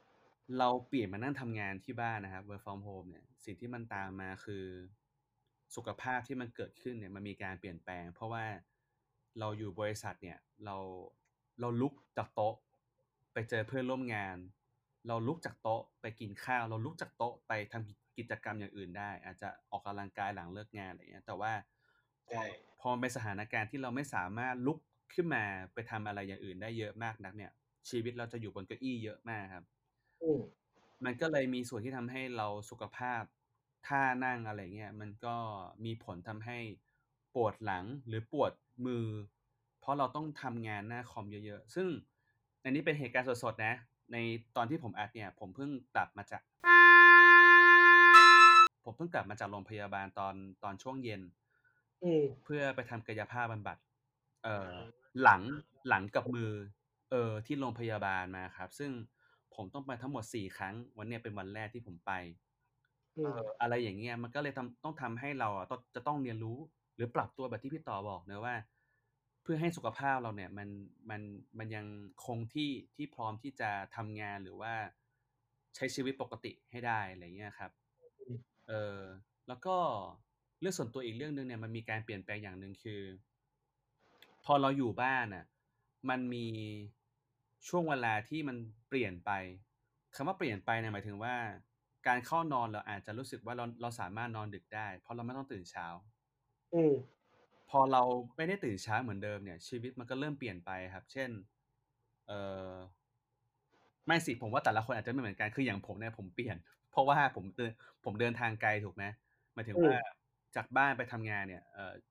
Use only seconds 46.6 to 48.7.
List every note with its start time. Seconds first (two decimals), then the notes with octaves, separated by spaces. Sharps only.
46.66 F4
48.14 E6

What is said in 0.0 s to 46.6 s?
เราเปลี่ยนมานั่งทำงานที่บ้านนะครับ work from home เนี่ยสิ่งที่มันตามมาคือ สุขภาพที่มันเกิดขึ้นเนี่ยมันมีการเปลี่ยนแปลง เพราะว่าเราอยู่บริษัทเนี่ย เราเราลุกจากโต๊ะไปเจอเพื่อนร่วมงานเราลุกจากโต๊ะไปกินข้าว เราลุกจากโต๊ะไปทำกิกิจกรรมอย่างอื่นได้ อาจจะออกกำลังกายหลังเลิกงานอะไรอย่างเงี้ย แต่ว่าพใชอ่พอมันเป็นสถานการณ์ที่เราไม่สามารถลุกขึ้นมาไปทำอะไรอย่างอื่นได้เยอะมากนักเนี่ยชีวิตเราจะอยู่บนเก้าอี้เยอะมากครับอืมมันก็เลยมีส่วนที่ทำให้เราสุขภาพท่านั่งอะไรอย่างเงี้ยมันก็มีผลทำให้ปวดหลังหรือปวดมือเพราะเราต้องทำงานหน้าคอมเยอะๆ ซึ่งอันนี้เป็นเหตุการณ์สดๆนะในตอนที่ผมอัดเนี่ย ผมเพิ่งกลับมาจาก